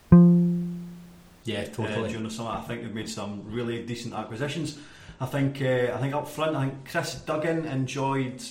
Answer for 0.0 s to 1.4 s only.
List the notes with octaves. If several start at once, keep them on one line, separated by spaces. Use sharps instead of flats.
F3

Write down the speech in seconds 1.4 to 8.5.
Yeah, totally. Uh, during the summer, I think they've made some really decent acquisitions. I think uh, I think up front, I think Chris Duggan enjoyed.